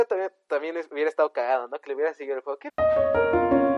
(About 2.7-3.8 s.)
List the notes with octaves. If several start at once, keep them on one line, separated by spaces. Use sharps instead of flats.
D#5
C#5
A#4
F4
C#4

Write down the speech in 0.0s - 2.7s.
también, también hubiera estado cagado, ¿no? Que le hubiera seguido el juego, que